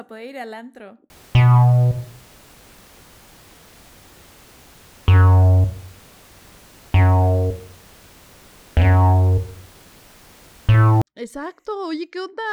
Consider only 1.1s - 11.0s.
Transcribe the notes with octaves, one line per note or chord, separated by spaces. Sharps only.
B2
F#2
F#2
E2
F#2
A2